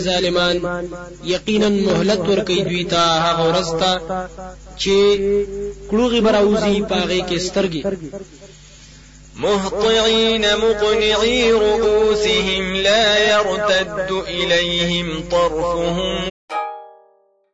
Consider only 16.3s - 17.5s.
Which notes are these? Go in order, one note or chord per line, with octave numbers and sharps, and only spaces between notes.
G3 A#4 D#5 G#5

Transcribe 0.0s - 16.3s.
ظالمان. یقینا مهلت ورکوي دوی ته هغه ورستا چې کلوغي براوزی پاغه کې سترګي مهطعين مقنعي رؤوسهم لا يرتد إليهم طرفهم